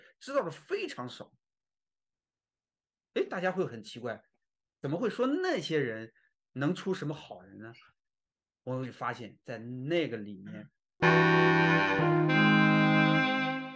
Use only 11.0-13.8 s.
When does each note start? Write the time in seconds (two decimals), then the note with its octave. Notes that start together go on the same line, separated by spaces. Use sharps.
11.02 G2 E3 F#4
11.99 D#3 F4
12.29 G#3 C4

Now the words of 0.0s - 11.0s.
知道的非常少。哎，大家会很奇怪。怎么会说那些人能出什么好人呢？我会发现，在那个里面